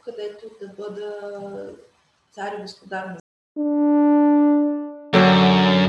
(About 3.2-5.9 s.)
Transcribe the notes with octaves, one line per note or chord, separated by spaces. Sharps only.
D4
F#2 D3 F#3 G5